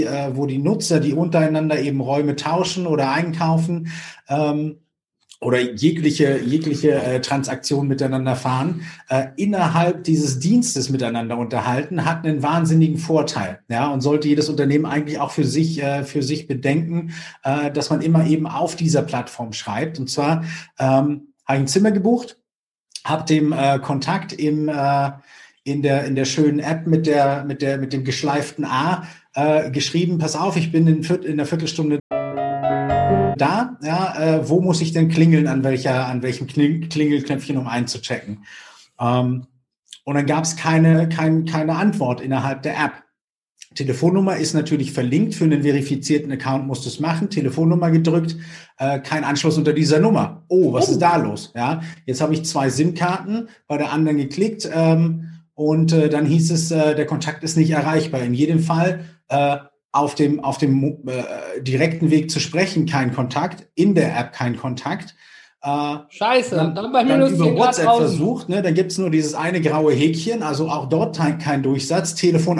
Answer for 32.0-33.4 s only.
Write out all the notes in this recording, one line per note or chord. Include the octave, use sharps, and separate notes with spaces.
C#3 D5 E5
C#3
D#5 F5
C#3
E5 F#5
C#3
F#1 D#5 F5
G3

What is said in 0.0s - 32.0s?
äh, wo die Nutzer, die untereinander eben Räume tauschen oder einkaufen ähm, oder jegliche, jegliche äh, Transaktion miteinander fahren, äh, innerhalb dieses Dienstes miteinander unterhalten, hat einen wahnsinnigen Vorteil. Ja, und sollte jedes Unternehmen eigentlich auch für sich, äh, für sich bedenken, äh, dass man immer eben auf dieser Plattform schreibt. Und zwar ähm, habe ich ein Zimmer gebucht habe dem äh, Kontakt im, äh, in, der, in der schönen App mit, der, mit, der, mit dem geschleiften A äh, geschrieben, pass auf, ich bin in, in einer Viertelstunde